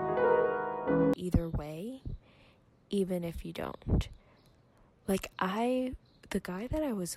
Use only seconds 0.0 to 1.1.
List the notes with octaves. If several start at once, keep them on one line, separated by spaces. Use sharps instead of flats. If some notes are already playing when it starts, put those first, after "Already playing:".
Already playing: D#2 G#3 D#4 E4 F#4
G#4
B4
A#4
C#2 C#3 E3 G#3 B4